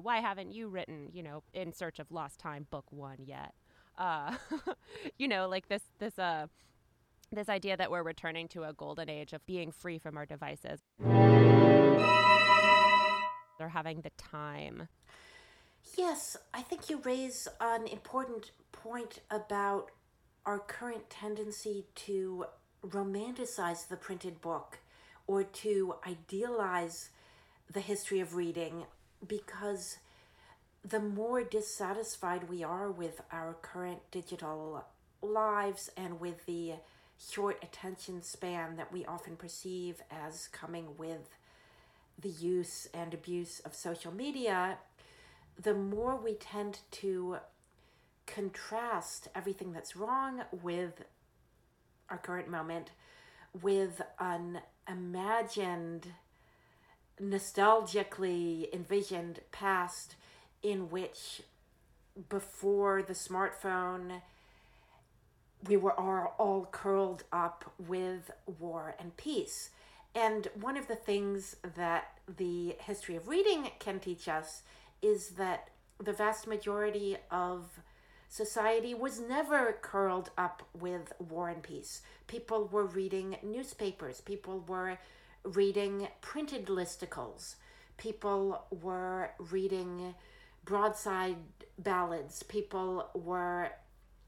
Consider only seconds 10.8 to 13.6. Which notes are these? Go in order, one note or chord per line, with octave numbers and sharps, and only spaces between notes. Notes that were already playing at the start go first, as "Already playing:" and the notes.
A#2 C#3 E3 G3
D#5 B5 E6